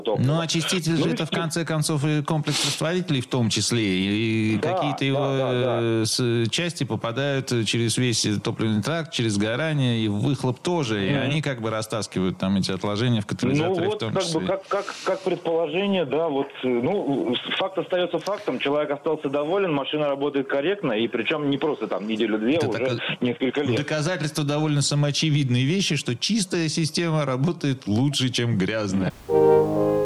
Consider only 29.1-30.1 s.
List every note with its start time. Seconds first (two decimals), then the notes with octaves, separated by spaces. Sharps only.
29.29 G#2 D#3 G4 A#4
29.74 G#4 C5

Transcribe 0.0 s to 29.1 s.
топлива. Ну, очиститель же Ну, это, и- в конце концов, и комплекс растворителей в том числе. И Да, какие-то его да, да, да. э, части попадают через весь топливный тракт, через сгорание, и в выхлоп тоже. И они как бы растаскивают там эти отложения в Ну катализаторе в вот, том как числе. бы, как, как, как предположение, да, вот, э, ну, факт остается фактом, человек остался доволен, машина работает корректно, и причем не просто там неделю-две, Это уже так- несколько лет. Доказательство довольно самоочевидные вещи, что чистая система работает лучше, чем грязная.